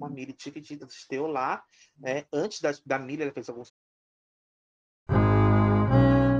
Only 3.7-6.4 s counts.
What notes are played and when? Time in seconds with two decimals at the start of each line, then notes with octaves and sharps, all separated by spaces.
5.09 G#1 G#3
5.90 B1 C#4